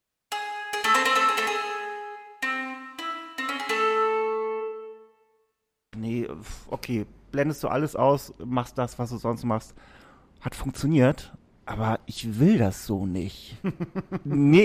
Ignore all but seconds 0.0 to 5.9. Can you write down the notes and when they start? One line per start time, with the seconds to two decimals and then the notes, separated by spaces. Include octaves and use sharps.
0.32 G#4
0.73 G#4
0.84 A3 A4
0.94 C4 C5
1.05 C4 C5
1.15 A3 A4
1.29 G#4
1.37 A3 A4
1.47 G#4
2.42 C4
2.99 E4
3.38 C4
3.49 C#4
3.60 G#4
3.69 A3 A4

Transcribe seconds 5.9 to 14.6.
nee, okay, blendest du alles aus, machst das, was du sonst machst. Hat funktioniert, aber ich will das so nicht. nee,